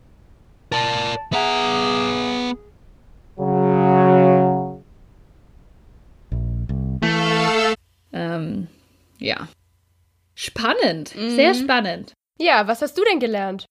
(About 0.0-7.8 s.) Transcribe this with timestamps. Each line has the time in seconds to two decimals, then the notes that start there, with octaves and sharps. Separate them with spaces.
0.72 A#4 D5 A5 A6
1.33 B3 G#4 E5 F#5 G#5 A#5
3.40 C#3 F#3
6.32 A#1
6.69 C2
7.02 E3 A3 A4 F5 E6